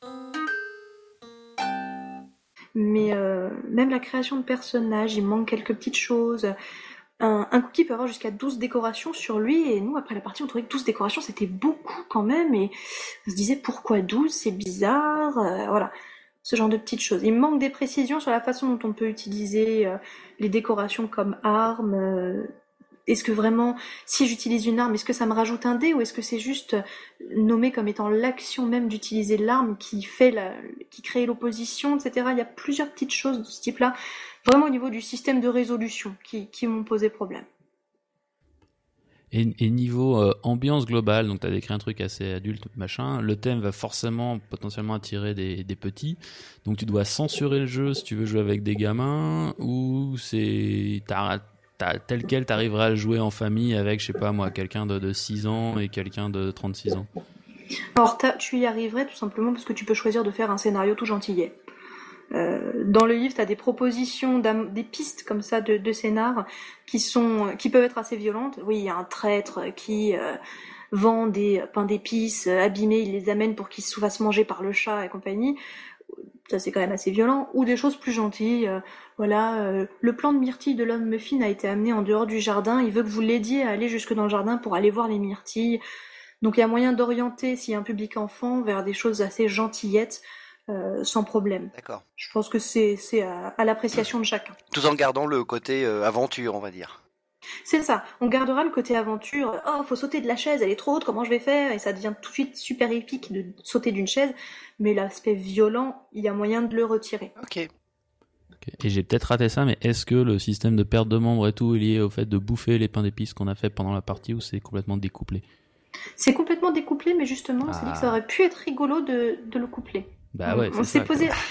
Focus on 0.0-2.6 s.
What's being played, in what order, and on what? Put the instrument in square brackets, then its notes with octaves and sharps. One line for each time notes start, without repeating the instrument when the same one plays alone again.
[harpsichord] B3 C4
[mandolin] D#4
[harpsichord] G#4 A4 [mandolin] G6
[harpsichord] A#3
[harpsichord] C2 [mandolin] G5 A5 F#6